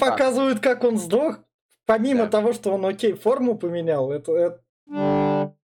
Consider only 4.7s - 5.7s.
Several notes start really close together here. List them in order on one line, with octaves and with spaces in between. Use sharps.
D4 G3 D3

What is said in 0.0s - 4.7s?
как. показывают, как он сдох. Помимо Да. того, что он окей, форму поменял, это, это